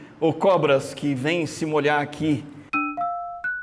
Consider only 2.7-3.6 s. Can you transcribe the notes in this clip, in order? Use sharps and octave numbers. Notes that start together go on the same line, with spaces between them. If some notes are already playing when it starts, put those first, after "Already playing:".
D4 E6 D#7
F5 E6
F#6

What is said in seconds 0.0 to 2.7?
ô cobras que vêm se molhar aqui